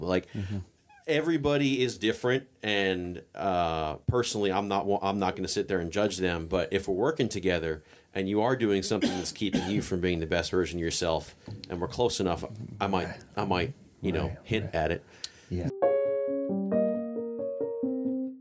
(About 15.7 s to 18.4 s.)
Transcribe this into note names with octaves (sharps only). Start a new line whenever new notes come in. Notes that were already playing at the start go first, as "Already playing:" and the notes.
Already playing: G4
G#4 C#5
G#4
C#4
G3
A#3 D#5
A#3
A#4
C#5
A#4
C4
C4